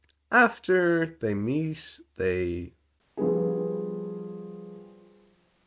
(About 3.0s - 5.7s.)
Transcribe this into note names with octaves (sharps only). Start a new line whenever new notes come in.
F3 G3 B3 G#4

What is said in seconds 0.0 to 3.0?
After they meet, they